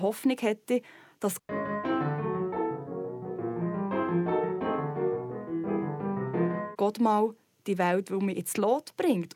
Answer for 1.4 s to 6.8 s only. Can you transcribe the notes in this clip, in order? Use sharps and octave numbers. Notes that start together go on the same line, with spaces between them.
G#3 C#4
G#3
C4 E4
D3
F#3 A3
F#3
B3 E4 A4
C#3
F#3 A#3 C#4
B2
F#3 B3
A#2
F3
G#3
G3
C4 E4 G#4 C5
F3
A#3 D#4 F#4 A4
F#3
A3 C4 D#4 G#4
D3
F#3 A#3 D4 F#4
B2
G#3 B3
E3
G3 B3 E4 G#4
D3
G3 B3
C3
F3 G#3 B3
G#3